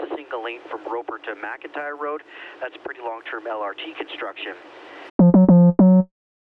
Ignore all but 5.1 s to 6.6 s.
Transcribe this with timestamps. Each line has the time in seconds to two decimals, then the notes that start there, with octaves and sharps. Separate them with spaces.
5.19 F3
5.34 F#3
5.49 F3
5.79 F#3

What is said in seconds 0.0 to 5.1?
a single lane from Roper to McIntyre Road. That's pretty long-term LRT construction.